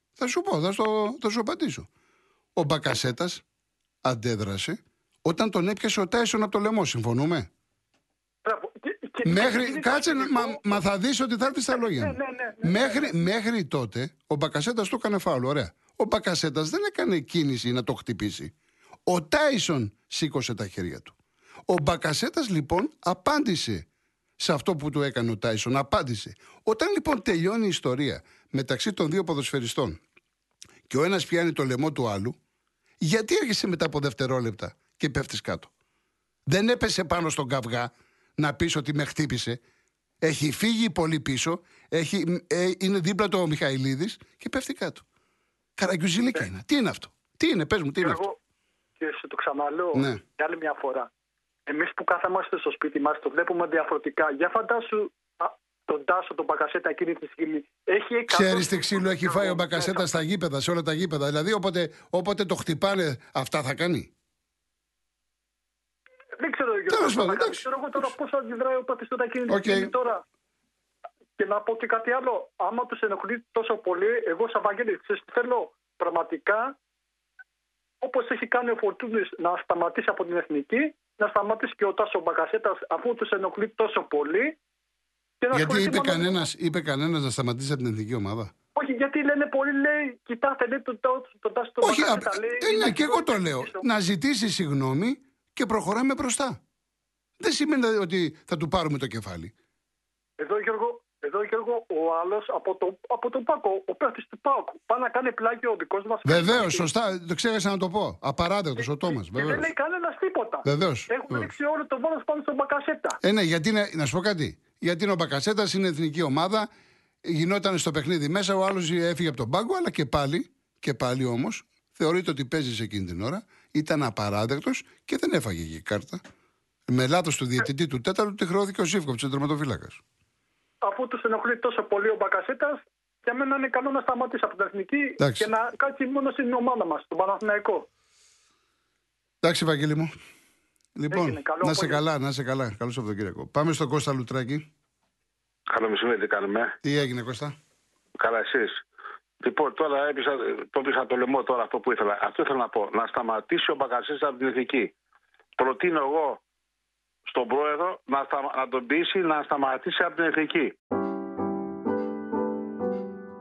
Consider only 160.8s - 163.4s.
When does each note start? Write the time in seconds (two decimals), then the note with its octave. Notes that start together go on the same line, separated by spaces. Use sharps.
160.91 G3 C#4 E4 G4
161.37 G3 C#4 E4 G4
161.85 A3 D4 G4 B4
162.32 A3 D4 G4 B4
162.79 G3 B3 F#4 B4